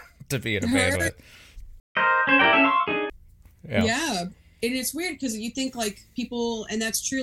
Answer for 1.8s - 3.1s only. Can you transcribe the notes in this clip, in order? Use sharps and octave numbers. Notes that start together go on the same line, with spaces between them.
A#4 C5 D#5
C#4 C5
E4 G4 A#4 D5 G5
C#4 A4 E5
F5 C6 C#6 E6
D4 D#4 G#4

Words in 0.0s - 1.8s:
to be in a band with.